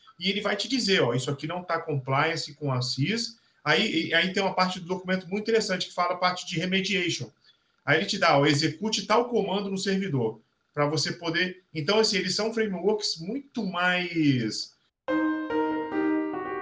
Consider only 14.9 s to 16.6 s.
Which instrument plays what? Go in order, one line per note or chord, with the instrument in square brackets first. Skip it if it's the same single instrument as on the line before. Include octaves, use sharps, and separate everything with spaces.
[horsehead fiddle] D#4 [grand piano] C5
[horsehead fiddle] D#4 [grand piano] A#4
[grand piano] A#4
[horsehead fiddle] D#4 [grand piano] G4
[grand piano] F#4
G4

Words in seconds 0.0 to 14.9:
e ele vai te dizer, ó, isso aqui não está compliance com a CIS, Aí, aí tem uma parte do documento muito interessante que fala a parte de remediation. Aí ele te dá, ó, execute tal comando no servidor, para você poder. Então, assim, eles são frameworks muito mais